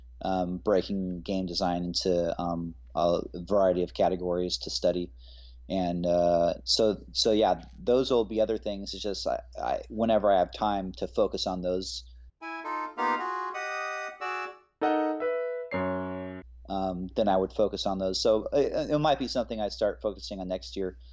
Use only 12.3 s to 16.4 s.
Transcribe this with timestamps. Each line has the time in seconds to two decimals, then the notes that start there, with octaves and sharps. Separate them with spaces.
12.42 E4 G#5
12.64 D#4 F4 A4
12.97 A#3 B3 D#4 F4 G4 F5
13.19 F4 F#4 G#4
13.54 G4 D#5 F#5 D#6
14.21 F#4 G#4 D5 E6
14.81 D#4 A4 A#4 D#5 F#5
15.20 B4 E5
15.71 F#2 C#5 C7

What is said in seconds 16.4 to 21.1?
um, then I would focus on those. So it, it, might be something I start focusing on next year.